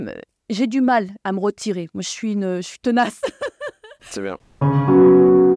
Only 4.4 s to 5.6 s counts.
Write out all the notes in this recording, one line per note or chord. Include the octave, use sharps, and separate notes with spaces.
C#3 C#4
F#3 B3 C#4 F#4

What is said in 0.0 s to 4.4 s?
J'ai du mal à me retirer. Moi, je suis, une, je suis tenace. C'est bien.